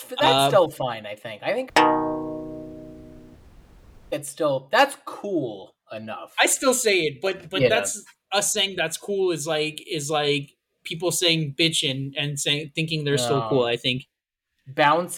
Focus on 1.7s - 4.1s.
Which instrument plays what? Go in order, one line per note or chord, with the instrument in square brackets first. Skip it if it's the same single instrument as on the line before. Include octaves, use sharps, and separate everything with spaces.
[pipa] B2 D#3